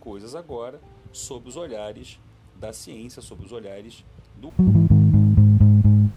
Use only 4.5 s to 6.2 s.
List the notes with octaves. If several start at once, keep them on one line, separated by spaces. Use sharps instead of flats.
F#3
G#2
E3
G#2 D#3
G#2
G#2
G#2
G#2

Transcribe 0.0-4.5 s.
coisas agora sob os olhares da ciência, sob os olhares do